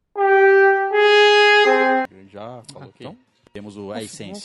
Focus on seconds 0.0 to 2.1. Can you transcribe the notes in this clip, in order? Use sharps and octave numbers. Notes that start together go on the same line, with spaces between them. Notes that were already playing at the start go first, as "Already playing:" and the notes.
G4
G#4
C4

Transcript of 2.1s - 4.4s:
então, já falou Ah, que então. temos o a Vamos essência.